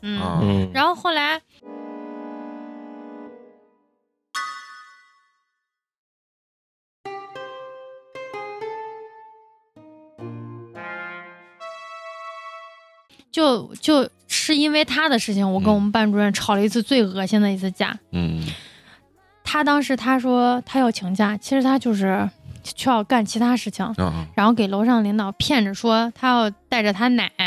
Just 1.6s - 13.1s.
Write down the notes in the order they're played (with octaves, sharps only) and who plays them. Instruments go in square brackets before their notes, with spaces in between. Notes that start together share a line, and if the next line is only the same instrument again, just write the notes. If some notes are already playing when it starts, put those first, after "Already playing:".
[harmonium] G#3 A#3 B3 D4 G#4 B4
[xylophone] C#6 D#6 F#6 A6 B6
[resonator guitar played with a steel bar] G4
C5
C5
G#4
A4
[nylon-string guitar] D#4
A#2 D4 F4
[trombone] F3 [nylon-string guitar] G#3 E4 G#4
[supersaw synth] E5 [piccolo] C#6